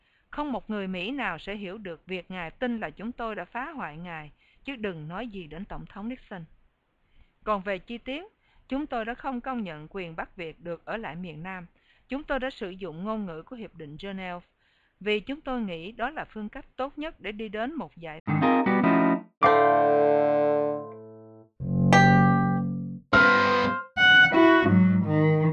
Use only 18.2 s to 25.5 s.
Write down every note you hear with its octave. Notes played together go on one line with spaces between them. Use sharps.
G#2 D3 D#3
C4 D#4 F4 G#4 A#4
G3 B3 F#4 G4
F3 A3 C#4 D#4 E4 F#4
A2 D3 A3 C5 F5 D6
F#1
G4
G2 B3 C5 F6
F#5
E4 F#4
G#2 F#3
D#3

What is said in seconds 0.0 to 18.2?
Không một người Mỹ nào sẽ hiểu được việc Ngài tin là chúng tôi đã phá hoại Ngài, chứ đừng nói gì đến Tổng thống Nixon. Còn về chi tiết, Chúng tôi đã không công nhận quyền Bắc Việt được ở lại miền Nam. Chúng tôi đã sử dụng ngôn ngữ của Hiệp định Geneva vì chúng tôi nghĩ đó là phương cách tốt nhất để đi đến một giải